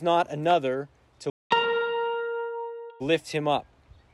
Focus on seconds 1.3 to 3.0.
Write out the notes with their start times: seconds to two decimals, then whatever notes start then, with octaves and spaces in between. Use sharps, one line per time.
1.52 A#4 A#5